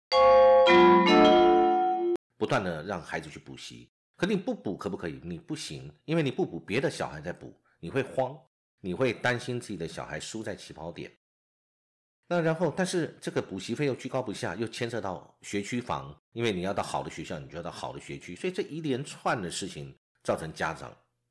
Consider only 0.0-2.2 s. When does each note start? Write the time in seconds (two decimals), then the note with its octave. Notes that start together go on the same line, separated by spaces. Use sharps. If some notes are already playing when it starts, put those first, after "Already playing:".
0.12 C5 F5 G#5 C#6
0.66 F#3 G#3 B3 F4 B5
1.06 A3 D4 A4 D#5 F#5 E6
1.25 F4 F#5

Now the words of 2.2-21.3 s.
不断的让孩子去补习。可你不补可不可以？你不行，因为你不补，别的小孩在补，你会慌，你会担心自己的小孩输在起跑点。那然后，但是这个补习费又居高不下，又牵涉到学区房，因为你要到好的学校，你就要到好的学区，所以这一连串的事情造成家长